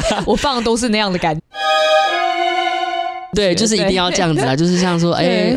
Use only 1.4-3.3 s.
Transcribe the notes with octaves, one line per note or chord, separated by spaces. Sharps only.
D#5 G5 D#6 G#6
F4 F#5